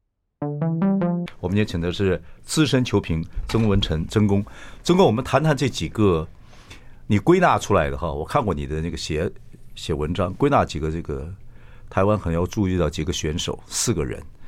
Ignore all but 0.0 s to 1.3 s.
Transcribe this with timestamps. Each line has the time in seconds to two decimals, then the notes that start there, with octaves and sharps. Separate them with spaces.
0.42 D3
0.61 E3
0.82 G3
1.01 F3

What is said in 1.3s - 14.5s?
我们今天请的是资深球评曾文成，曾工。曾工，我们谈谈这几个你归纳出来的哈。我看过你的那个写。写文章归纳几个这个台湾很要注意到几个选手四个人，